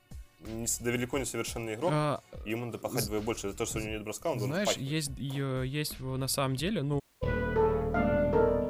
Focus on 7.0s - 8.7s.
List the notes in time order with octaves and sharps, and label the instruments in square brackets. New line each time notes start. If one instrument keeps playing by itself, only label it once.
[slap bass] D#1 A2 [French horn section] B4
[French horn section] C#3 [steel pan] A4
[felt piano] G#2 B2 [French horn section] D4 [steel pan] F5
[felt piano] D#3 B3 [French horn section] D#4 D5 [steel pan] A4 A#4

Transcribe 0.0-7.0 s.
не, далеко не совершенный игрок, а, ему надо пахать вдвое больше. За то, что у него нет броска, он Знаешь, есть, есть на самом деле, ну,